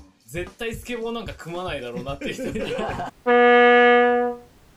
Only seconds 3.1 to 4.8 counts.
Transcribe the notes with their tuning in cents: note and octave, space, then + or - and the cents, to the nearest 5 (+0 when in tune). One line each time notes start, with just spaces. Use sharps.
B3 -30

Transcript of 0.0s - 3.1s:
絶対スケボーなんか組まないだろうなっていう人に